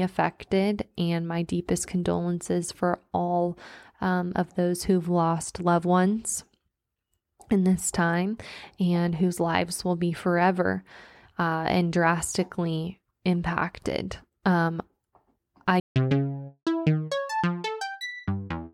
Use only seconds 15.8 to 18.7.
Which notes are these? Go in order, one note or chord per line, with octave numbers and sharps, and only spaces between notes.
C3
C#3
E4
D#3
C#5
A5
F3
A4
G5
B6
G2
E2